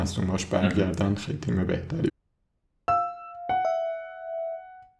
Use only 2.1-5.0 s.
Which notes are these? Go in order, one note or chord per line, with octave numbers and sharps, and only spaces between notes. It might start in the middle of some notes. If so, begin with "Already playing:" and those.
F5 E6
F#5
E5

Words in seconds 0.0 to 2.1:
مصوماش برگردن خیلی تیم بهتری